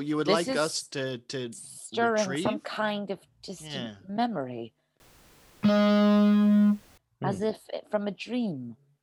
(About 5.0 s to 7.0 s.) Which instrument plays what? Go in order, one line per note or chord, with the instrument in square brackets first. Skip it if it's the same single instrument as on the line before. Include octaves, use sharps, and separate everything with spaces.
[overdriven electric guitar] G#3 D#5